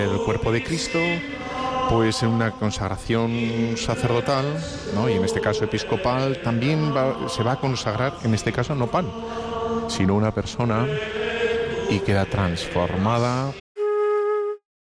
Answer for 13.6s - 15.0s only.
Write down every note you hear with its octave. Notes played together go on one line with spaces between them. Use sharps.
G#4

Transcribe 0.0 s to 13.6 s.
el cuerpo de Cristo, pues en una consagración sacerdotal, ¿no? y en este caso episcopal, también va- se va a consagrar, en este caso no pan, sino una persona y queda transformada